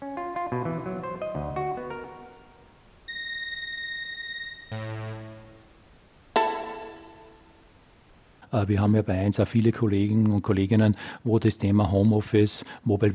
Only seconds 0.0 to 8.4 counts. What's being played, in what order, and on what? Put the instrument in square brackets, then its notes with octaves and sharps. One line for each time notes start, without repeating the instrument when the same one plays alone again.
[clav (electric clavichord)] C#4
F4
F4
B2
E3
F#3
C5
D#5
D2
F#4
B3
A#4
[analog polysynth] A#6
A2
[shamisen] E4 A4